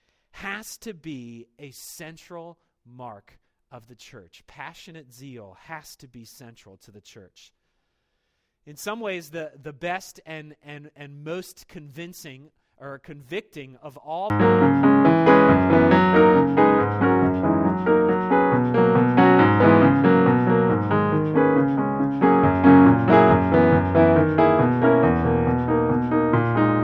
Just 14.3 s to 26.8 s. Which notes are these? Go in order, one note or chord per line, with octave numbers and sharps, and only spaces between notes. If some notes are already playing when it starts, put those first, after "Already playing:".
Already playing: G#2
F#3 A#3
C#3
G#3 C#4
E3
G#3 C#4 G#4 B4
F#2
E3 B3
F#3
A#3 D#4 A#4
C#3
G#3 D#4 G#4 B4
G#2
F#3 C#4 F#4 A#4
F#2
E3 G#3 D#4
F#3
A#3 D#4 A#4
F#3
C#4 G#4 B4
B2
F#3 A#3
B2
F#3 C#4 F#4
G#2
E3 G#3 B3
C#3
F#3 A#3
B2
F#3 A#3
G#2
D#3 G#3
D#3
A#3 C#4 G#4 B4
C#3
G#3 C#4
C#3
F#3 A#3 C#4 G#4
F#2
C#3 F#3 A#3 C#4
A#2
F#3 A#3 E4 G#4
F#2
E3 B3
F#2
E3 B3 E4
D#3
A#3 E4 G#4
B2
A#3 C#4 E4 A#4
E2
B2 A#3
B2
A#3 D#4
B2
A#3 D#4
A#2
G#3 D#4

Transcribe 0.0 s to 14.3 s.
has to be a central mark of the church. Passionate zeal has to be central to the church. In some ways, the, the best and, and, and most convincing or convicting of all